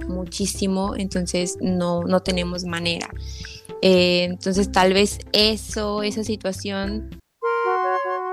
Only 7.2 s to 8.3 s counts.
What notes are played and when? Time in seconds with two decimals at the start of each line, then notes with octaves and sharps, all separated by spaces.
7.41 A#4 C6
7.63 F#4
7.83 C#5
8.04 F#4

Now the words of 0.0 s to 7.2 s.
muchísimo, entonces no, no tenemos manera. entonces tal vez eso, esa situación